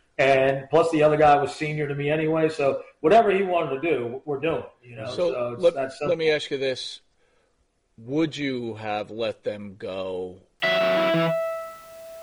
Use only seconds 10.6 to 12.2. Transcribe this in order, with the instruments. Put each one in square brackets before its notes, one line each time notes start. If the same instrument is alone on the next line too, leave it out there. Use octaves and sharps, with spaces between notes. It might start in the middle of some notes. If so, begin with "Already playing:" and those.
[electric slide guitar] F#3 E5
F#3
E4
E3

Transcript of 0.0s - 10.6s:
And plus, the other guy was senior to me anyway. So whatever he wanted to do, we're doing. You know. So, so let, let me ask you this: Would you have let them go